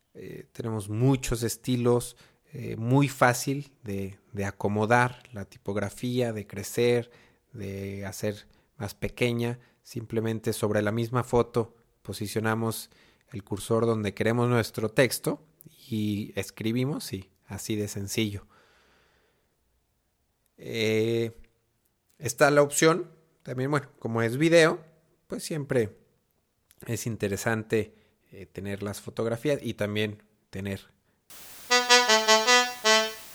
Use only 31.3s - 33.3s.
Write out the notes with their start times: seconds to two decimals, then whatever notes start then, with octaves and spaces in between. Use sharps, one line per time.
31.71 B3
31.90 B3
32.09 A3
32.28 A3
32.47 B3
32.85 A3